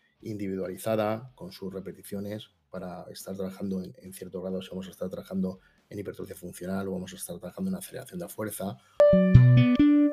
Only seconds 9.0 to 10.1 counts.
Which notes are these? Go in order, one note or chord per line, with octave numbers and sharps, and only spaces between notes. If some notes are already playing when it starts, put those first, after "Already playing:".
Already playing: D5
F#3
B2
B3
D4